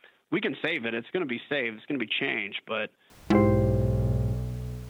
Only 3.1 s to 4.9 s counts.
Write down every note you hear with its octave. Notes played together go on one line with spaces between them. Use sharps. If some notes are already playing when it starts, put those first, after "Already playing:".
B1 G#2 E4 G4 C5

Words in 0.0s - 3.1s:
we can save it. It's going to be saved. It's going to be changed, but